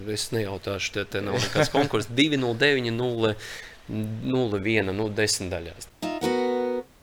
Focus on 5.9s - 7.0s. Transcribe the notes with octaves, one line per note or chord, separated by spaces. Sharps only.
D#4 F4 E5
B3 F#4 A#4 F#5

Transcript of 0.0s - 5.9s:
es nejautāšu, te, te nav nekāds konkurss. 209, 0. 0,1 nu, desmitdaļās.